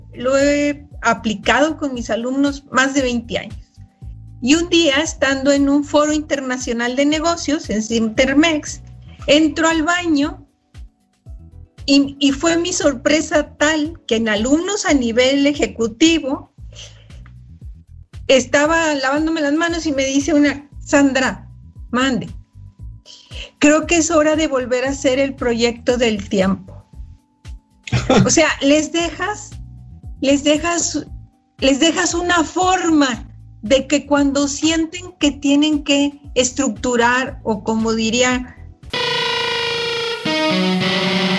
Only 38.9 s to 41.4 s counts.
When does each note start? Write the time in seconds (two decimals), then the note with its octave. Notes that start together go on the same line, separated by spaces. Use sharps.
38.94 A#4 B4
40.26 D#4
40.50 F#3
40.81 F#3 G3